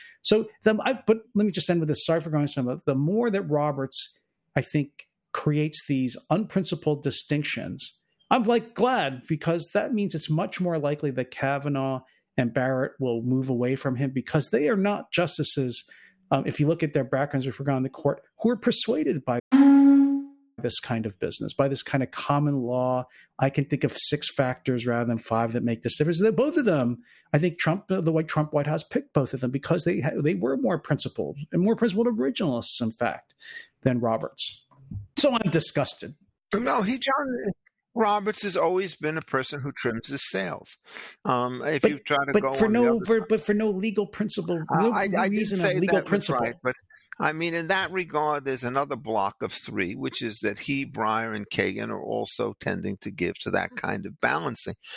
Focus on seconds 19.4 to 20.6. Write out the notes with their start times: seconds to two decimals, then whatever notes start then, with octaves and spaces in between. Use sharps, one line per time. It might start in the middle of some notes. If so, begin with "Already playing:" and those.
19.52 C4
19.58 C#4